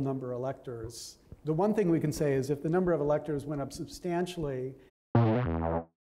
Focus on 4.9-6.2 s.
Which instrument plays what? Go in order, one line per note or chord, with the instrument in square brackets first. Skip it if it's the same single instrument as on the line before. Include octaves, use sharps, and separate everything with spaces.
[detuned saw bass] A#2
A2
B2
E2